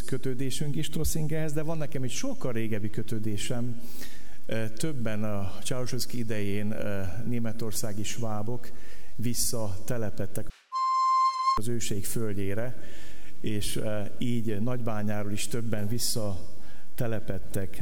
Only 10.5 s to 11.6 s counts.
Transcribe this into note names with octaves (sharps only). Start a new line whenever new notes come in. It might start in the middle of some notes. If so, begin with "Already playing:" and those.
C6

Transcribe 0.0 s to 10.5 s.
kötődésünk is Trossingerhez, de van nekem egy sokkal régebbi kötődésem. Többen a Ceausescu idején németországi svábok visszatelepettek